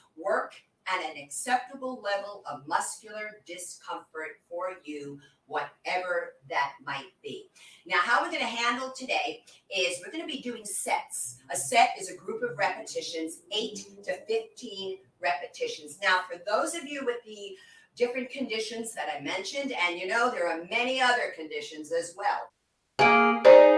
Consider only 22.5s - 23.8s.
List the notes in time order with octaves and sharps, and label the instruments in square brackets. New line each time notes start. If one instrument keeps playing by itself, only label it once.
[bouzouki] A#3 G#4
[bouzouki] D#4 G#4 [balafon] C5 D5